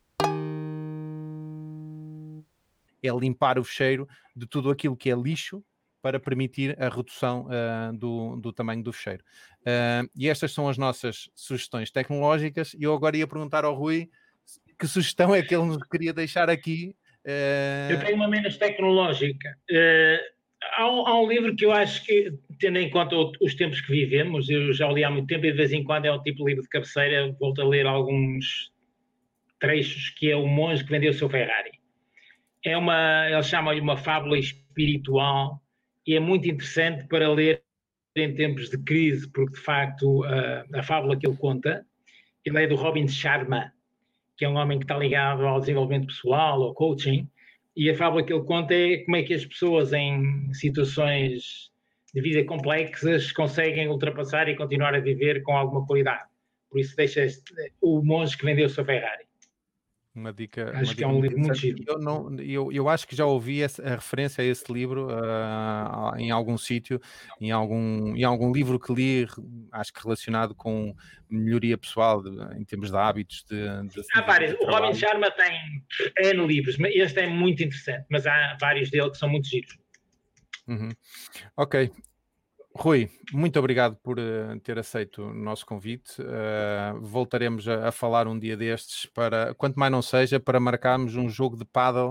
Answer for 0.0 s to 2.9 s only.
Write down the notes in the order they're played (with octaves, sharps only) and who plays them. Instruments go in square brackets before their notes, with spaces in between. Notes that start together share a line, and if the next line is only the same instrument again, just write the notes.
[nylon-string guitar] D#3 [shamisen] G4 G#5